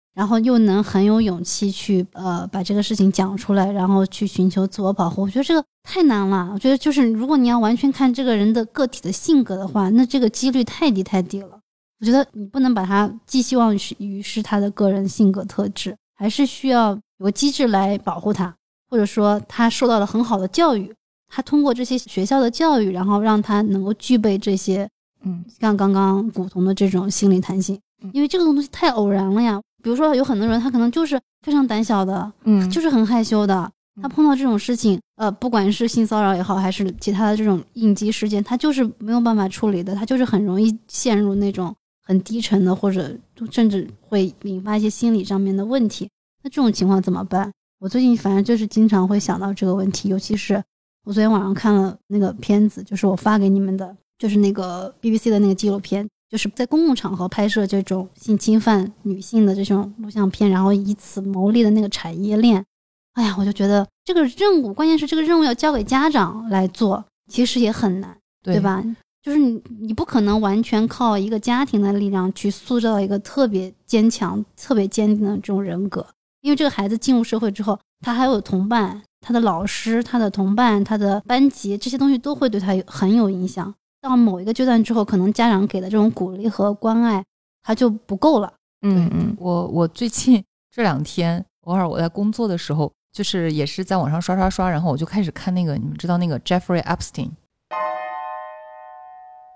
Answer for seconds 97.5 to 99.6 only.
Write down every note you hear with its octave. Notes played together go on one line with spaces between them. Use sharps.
D#5 F#5 A5 C6 D#6